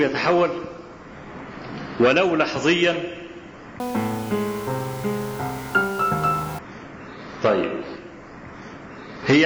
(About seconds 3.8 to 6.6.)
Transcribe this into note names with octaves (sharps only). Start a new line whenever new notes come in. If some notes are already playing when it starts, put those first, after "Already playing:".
Already playing: B3
A2
G#3
C3
G#3
C2
G3 F6
E6
D#2
E6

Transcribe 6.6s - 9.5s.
طيب هي